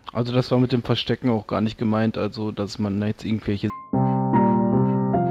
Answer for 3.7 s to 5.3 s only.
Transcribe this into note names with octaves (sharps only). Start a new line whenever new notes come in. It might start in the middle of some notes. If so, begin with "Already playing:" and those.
Already playing: C6
C3 G3
A#2 G3 A#5
C3 G3
C3 F3 F5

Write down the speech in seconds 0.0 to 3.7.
Also das war mit dem Verstecken auch gar nicht gemeint, also dass man jetzt irgendwelche